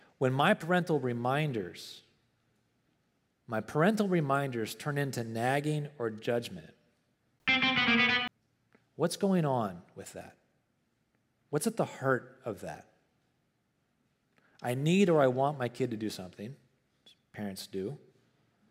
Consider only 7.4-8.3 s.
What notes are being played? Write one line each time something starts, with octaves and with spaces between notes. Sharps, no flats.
C4
C4
B3
A#3
B3
B3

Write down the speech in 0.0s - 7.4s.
When my parental reminders, my parental reminders turn into nagging or judgment,